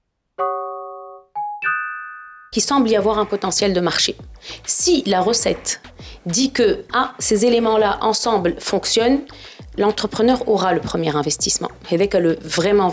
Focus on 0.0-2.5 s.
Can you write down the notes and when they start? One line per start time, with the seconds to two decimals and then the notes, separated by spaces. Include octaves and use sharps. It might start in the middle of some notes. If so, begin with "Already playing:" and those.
0.38 G4 C#5 F#5 C#6 D#6
1.35 G#5
1.62 D#6 F#6 G6 A6 D7 E7